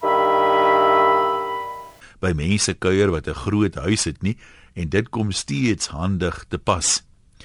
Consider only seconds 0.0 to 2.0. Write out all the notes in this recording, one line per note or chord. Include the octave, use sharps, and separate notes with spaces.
G2 D#3 E5 B5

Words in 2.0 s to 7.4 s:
by mense kuier wat 'n groot huis het nie en dit kom steeds handig te pas.